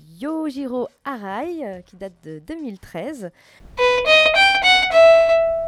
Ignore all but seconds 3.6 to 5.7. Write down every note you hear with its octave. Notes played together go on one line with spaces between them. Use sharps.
B4
D#5
G5
F#5
E5